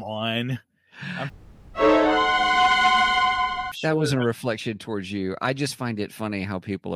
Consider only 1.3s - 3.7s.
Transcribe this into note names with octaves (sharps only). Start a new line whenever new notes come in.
D#4 A4 C5 C#5 E5
F#5 C6